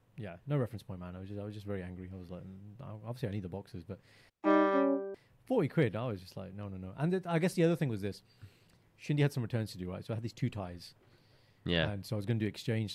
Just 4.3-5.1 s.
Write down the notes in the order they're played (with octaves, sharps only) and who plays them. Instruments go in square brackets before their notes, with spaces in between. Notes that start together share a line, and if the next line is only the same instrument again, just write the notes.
[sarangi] G3 [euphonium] D#4
[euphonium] C#4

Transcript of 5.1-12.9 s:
forty quid. I was just like, no, no, no. And th- I guess the other thing was this: Shindy had some returns to do, right? So I had these two ties, Yeah. and so I was going to do exchange.